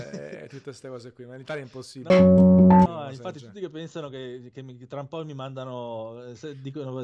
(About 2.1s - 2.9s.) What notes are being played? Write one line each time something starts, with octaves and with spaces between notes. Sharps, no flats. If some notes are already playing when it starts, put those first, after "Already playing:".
Already playing: F#3 C#5
F#2
F#2
F#3
A5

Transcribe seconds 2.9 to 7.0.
No, infatti tutti che pensano che, che, mi, tra un po' mi mandano, se dicono